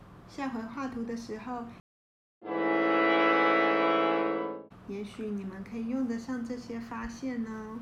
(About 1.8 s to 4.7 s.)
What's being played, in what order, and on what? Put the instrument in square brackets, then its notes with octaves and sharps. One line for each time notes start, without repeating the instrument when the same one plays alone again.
[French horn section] G#2 E3 A3 C#4 E4